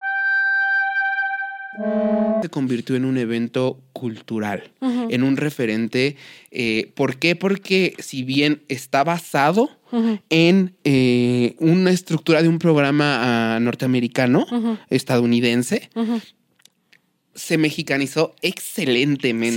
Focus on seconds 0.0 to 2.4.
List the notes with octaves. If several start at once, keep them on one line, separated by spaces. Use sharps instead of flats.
G5
G#3 A3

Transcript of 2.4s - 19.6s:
se convirtió en un evento cultural, en un referente. eh, ¿Por qué? Porque si bien está basado en eh, una estructura de un programa ah, norteamericano, estadounidense. Se mexicanizó excelentemente.